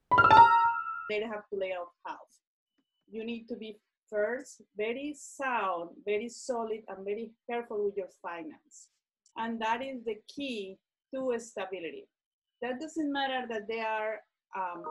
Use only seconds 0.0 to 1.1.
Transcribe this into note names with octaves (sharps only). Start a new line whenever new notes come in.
B5
F6
E6
A5
A#5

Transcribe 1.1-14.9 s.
later have to lay off half. You need to be first very sound, very solid, and very careful with your finance. And that is the key to stability. That doesn't matter that there are um,